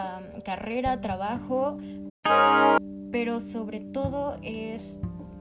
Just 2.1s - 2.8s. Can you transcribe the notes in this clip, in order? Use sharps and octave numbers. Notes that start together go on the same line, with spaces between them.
G#2 G#3 C#4 D#4 G#4 A#4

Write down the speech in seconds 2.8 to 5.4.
pero sobre todo es